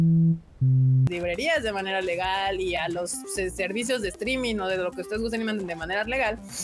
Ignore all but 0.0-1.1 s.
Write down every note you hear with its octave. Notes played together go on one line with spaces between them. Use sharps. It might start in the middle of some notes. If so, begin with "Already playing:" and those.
Already playing: E3
C3